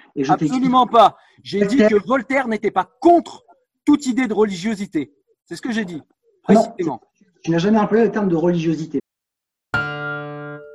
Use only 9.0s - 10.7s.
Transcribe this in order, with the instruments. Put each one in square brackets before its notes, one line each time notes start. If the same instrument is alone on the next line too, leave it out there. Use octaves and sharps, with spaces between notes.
[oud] D3 [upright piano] F6